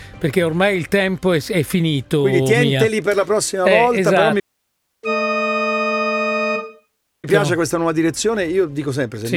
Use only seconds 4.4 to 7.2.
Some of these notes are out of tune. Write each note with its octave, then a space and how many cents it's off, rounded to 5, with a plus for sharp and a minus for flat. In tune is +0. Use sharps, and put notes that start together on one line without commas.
A3 +0 D#5 -20 D#6 +0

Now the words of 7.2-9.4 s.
piace questa nuova direzione. Io dico sempre, se Sì.